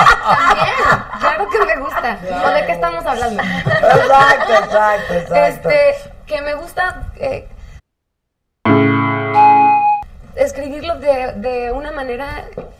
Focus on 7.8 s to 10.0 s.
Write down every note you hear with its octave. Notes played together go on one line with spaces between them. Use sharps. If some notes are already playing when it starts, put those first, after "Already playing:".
A2 C#3
G#5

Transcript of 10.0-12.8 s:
escribirlo de, de una manera